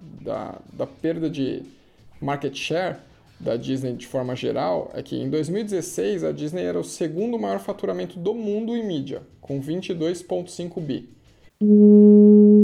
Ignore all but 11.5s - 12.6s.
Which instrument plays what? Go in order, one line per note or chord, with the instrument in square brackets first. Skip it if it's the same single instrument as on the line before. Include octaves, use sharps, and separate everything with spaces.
[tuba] G#3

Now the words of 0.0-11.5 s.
da, da perda de market share, da Disney de forma geral é que em 2016 a Disney era o segundo maior faturamento do mundo em mídia, com 22,5 bi.